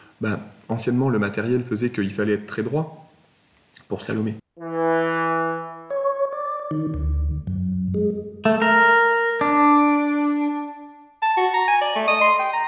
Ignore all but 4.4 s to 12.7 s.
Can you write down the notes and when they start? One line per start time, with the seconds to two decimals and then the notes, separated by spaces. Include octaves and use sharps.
4.58 E3
5.90 C#5
6.32 D5
6.71 D#3
6.94 D2
7.47 F#2
7.94 G#3
8.45 A3
8.62 A#4
9.41 D4
11.22 A5
11.37 F#4
11.54 A#5
11.68 G#5
11.81 D5
11.96 A3
12.08 D#5
12.21 C6
12.39 G5
12.53 A#5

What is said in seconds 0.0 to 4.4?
bah, anciennement, le matériel faisait qu'il fallait être très droit pour slalomer.